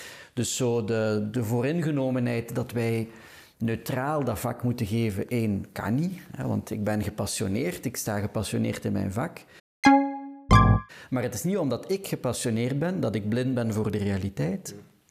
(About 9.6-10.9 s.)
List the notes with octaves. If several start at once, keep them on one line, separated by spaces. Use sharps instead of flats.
C#4 G#5 C7
A1 G#2 B2 C6 D6 G#6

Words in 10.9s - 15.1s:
Maar het is niet omdat ik gepassioneerd ben, dat ik blind ben voor de realiteit.